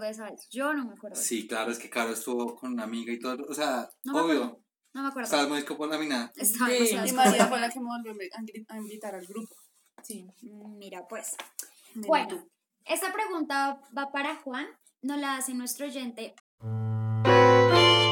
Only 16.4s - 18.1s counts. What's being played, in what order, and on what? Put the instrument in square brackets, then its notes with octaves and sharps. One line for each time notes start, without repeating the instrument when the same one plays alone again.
[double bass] A2
[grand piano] C4 F#4 C#5 [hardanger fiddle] B4
[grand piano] F4 A4 [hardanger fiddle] D5 C6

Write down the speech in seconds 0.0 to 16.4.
de esa vez. Yo no me acuerdo. de eso. Sí, claro, es que Caro estuvo con una amiga y todo. O sea, No me obvio. Acuerdo. No me acuerdo. Estabas muy escopolaminada. Estaba Sí. Y. María fue la que me volvió a invi- a invitar al grupo. Sí. Mira, pues. Mira Bueno, tú. esta pregunta va para Juan. Nos la hace nuestro oyente,